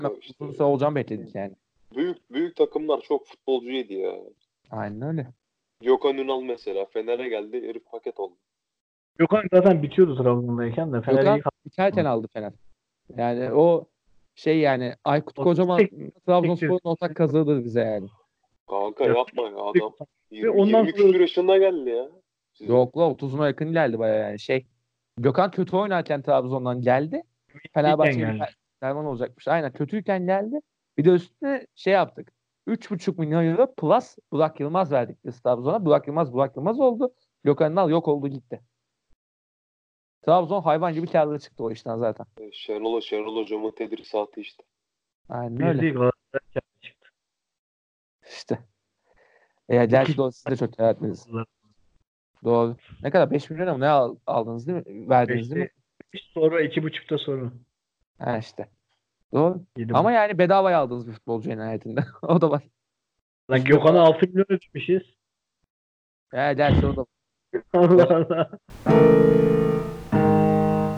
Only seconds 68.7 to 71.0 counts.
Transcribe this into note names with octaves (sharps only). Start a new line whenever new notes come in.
C#2 E3 A3 A#4
G#2 D#3